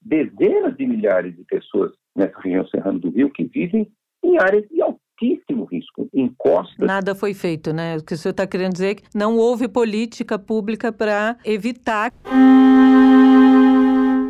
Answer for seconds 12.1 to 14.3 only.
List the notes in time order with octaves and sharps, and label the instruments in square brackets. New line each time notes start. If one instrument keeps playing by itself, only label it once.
[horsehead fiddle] C4 G#4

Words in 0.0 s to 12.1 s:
dezenas de milhares de pessoas nessa região serrana do Rio que vivem em áreas de altíssimo risco, em costas. Nada foi feito, né? O que o senhor está querendo dizer é que não houve política pública para evitar